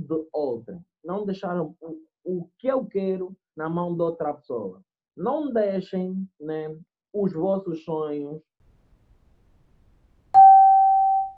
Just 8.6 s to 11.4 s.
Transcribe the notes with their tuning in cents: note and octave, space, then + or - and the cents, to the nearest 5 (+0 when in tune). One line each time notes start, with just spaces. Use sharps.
G5 -20